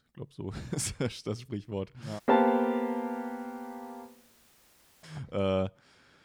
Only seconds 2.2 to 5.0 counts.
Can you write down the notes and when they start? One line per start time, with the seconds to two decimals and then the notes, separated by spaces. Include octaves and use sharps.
2.28 A#3 B3 G4 C5 F5 A5